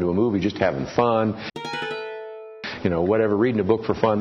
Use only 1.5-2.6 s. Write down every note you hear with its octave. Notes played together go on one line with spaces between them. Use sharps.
A#4
G#5
B4
A4
E5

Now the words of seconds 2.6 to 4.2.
you know, whatever, reading a book for fun.